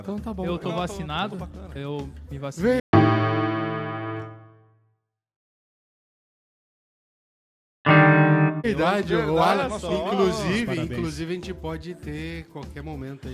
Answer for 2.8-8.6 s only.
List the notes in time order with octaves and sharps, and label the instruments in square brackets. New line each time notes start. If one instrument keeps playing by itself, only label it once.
[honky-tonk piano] A2 D#3 G4
[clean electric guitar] D3 D#3 G3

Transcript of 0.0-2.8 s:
Então tá bom. Eu tô Eu tô- vacinado, tô eu me vacinei.